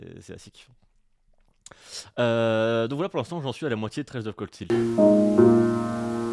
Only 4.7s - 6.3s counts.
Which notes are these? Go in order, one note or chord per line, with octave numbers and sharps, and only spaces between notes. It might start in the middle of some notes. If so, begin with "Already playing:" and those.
Already playing: A#2
G#3 D#4
A#2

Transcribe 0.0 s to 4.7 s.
c'est assez kiffant. Euh, donc voilà, pour l'instant, j'en suis à la moitié de Trails of Cold Steel